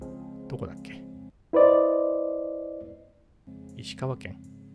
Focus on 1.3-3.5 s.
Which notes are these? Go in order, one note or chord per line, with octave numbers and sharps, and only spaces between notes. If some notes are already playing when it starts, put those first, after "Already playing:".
E4 B4 C5 D5 D#5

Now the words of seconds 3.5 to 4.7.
石川県